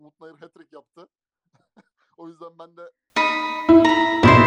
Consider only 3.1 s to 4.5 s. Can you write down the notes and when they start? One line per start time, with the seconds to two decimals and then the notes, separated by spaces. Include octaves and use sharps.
3.16 D#4 B5
3.69 E4
3.84 A#5 B5
4.23 A#1 B2 E4 C5 C6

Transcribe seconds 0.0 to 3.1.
Umut Nayır hat-trick yaptı. o yüzden ben de